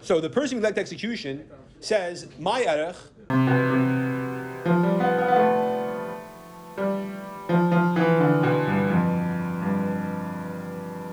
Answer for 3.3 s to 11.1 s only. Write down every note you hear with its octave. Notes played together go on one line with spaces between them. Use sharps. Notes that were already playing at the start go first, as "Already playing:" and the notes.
Already playing: C3
B2
C3
F3
G3
B3
B3
B3
A3
G3
F3
F3
E3
D3
B2
G2
F2
G2